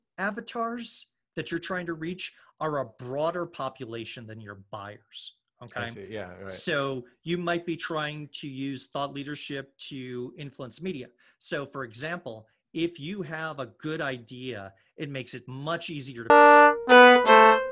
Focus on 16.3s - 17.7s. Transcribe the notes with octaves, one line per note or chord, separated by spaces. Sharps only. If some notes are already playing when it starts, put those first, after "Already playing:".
Already playing: D4 A#4
B3 B4
A3 C5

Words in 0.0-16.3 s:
avatars that you're trying to reach are a broader population than your buyers Okay. Yeah. Right. So you might be trying to use thought leadership to influence media. So, for example, if you have a good idea, it makes it much easier to